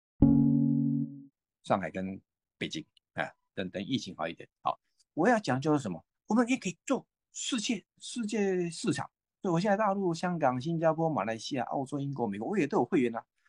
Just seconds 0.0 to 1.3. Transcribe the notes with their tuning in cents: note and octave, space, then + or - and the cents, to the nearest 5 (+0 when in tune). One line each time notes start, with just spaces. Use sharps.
D3 -20 A#3 +0 C#4 +5